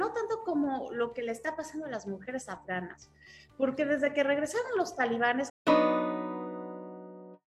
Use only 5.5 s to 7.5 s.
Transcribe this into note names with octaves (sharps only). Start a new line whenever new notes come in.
F#3 B3 D4 D#4 B4 C#5